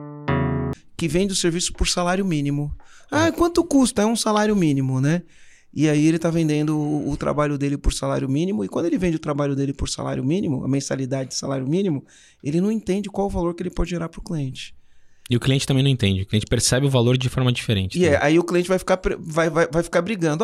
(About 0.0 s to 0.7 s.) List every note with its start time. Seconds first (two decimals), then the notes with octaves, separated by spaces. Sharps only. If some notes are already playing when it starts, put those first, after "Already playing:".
Already playing: D3 D4
0.28 E2 C#3 F#3